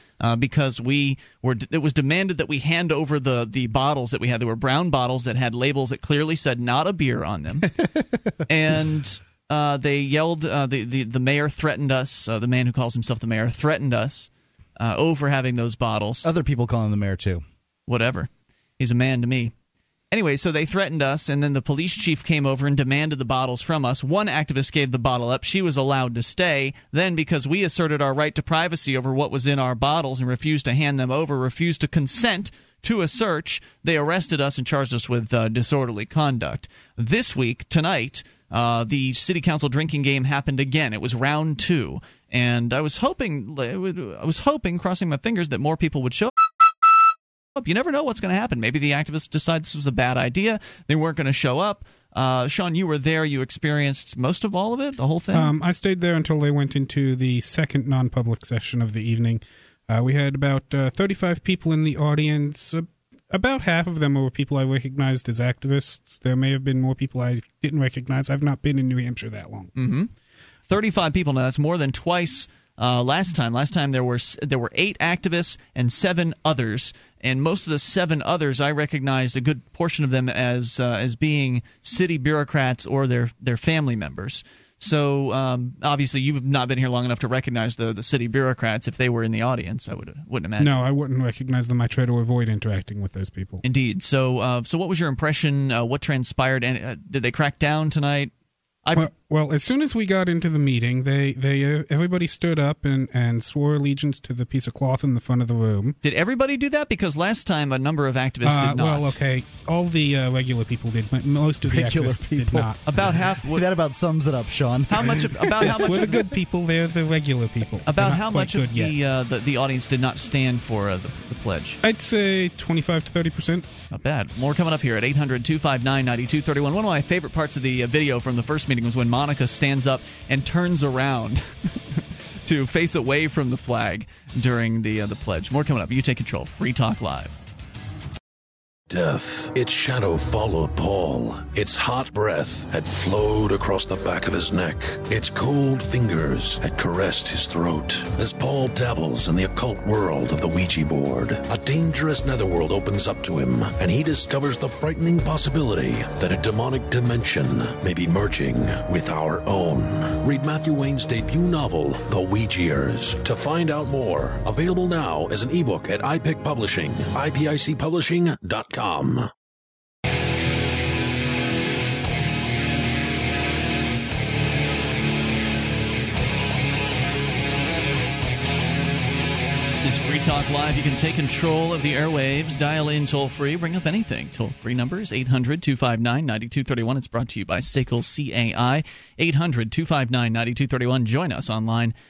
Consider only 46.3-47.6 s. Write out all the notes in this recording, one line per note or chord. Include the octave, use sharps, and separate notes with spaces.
E6
E6
E6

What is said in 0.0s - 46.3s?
uh, because we were. It was demanded that we hand over the the bottles that we had. There were brown bottles that had labels that clearly said "not a beer" on them, and. Uh, they yelled. Uh, the, the the mayor threatened us. Uh, the man who calls himself the mayor threatened us uh, over having those bottles Other people calling the mayor too. whatever. He's a man to me. Anyway, so they threatened us, and then the police chief came over and demanded the bottles from us. One activist gave the bottle up. She was allowed to stay. Then, because we asserted our right to privacy over what was in our bottles and refused to hand them over, refused to consent to a search, they arrested us and charged us with uh, disorderly conduct. This week, tonight, uh, the city council drinking game happened again. It was round two, and I was hoping, I was hoping, crossing my fingers, that more people would show